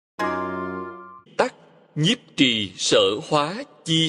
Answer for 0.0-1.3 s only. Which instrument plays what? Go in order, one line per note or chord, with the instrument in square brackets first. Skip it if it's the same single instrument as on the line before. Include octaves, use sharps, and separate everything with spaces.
[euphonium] F#2 [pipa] D#4 G#4 A#4 [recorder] F4 [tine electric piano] C6 D6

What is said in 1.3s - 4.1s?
tắc, nhiếp trì sở hóa chi